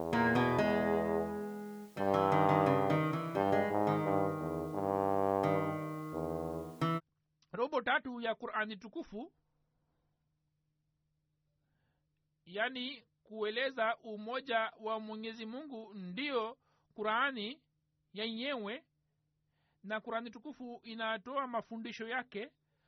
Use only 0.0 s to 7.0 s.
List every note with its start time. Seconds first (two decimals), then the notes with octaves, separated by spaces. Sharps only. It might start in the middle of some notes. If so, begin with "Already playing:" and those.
Already playing: E2
0.13 A#2 A#3
0.35 B2 B3
0.58 G#3
1.97 G2 G3
2.14 E3
2.32 D#3
2.49 D#3
2.66 C#3
2.90 D#3
3.13 E3
3.35 G2 G3
3.52 G#3
3.71 G#2
3.87 D#3
4.04 G2
4.39 E2
4.74 G2
5.43 D#3
6.13 E2
6.81 E3